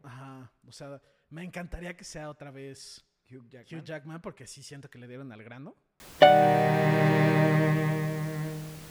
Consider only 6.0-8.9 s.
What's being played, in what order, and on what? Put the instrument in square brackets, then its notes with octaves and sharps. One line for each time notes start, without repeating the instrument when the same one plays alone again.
[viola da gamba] B2 G3 D#4 [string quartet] D#3 [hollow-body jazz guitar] D5 F#5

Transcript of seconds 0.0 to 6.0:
Ajá. O sea, me encantaría que sea otra vez Hugh Jackman. Hugh Jackman porque sí siento que le dieron al grano.